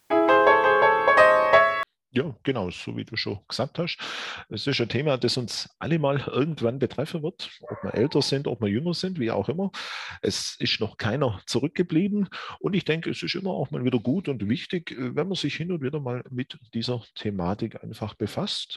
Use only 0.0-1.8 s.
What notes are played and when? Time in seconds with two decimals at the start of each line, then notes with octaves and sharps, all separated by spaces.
0.10 E4 G#4
0.28 G#4 C5
0.47 A4 C#5
0.64 G#4 C5
0.82 A4 C#5
1.08 C#5
1.17 C5 D#5
1.53 C#5 E5